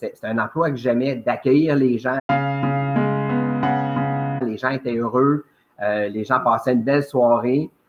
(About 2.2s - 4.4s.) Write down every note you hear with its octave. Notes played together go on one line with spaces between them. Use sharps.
C#3 F5
C#3
G#3
B3
C#3 F#5
C#3